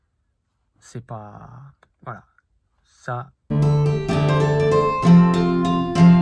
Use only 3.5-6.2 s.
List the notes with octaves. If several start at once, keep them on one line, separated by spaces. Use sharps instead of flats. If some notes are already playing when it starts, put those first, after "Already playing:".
Already playing: D2 D3 A3
A4
G4
D2 D3 A3 G4
C5
A4
D5
C5
C3 F3 C4 A4
F4
F4
C3 F3 C4 F5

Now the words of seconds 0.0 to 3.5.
C'est pas. Voilà. Ça,